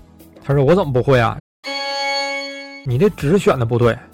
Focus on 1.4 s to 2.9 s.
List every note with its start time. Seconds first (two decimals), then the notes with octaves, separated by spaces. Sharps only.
1.64 C#4 C#7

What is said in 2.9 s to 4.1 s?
你这纸选的不对。